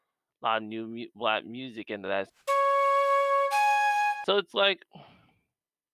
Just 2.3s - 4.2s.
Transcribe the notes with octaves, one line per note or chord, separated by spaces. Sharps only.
C#5
G#5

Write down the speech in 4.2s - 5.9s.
So it's like